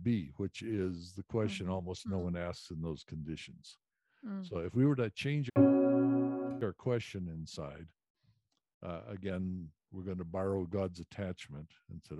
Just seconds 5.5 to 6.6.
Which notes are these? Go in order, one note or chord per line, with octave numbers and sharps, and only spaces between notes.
B2 C#4